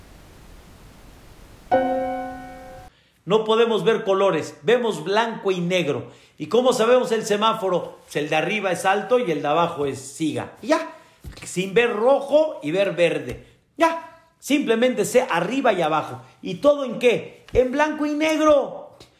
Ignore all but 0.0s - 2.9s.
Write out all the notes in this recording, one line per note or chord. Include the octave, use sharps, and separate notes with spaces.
C4 F#5